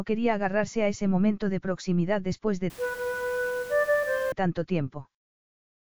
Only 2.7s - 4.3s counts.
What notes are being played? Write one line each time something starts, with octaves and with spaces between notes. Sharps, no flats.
B4
B4
D5
D5
C5